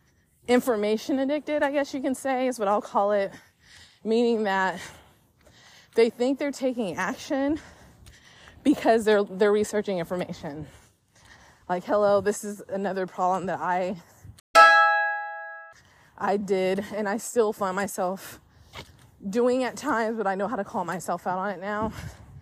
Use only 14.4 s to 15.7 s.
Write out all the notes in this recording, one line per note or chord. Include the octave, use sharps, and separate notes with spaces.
E5 G#5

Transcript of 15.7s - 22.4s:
I did and I still find myself doing at times, but I know how to call myself out on it now.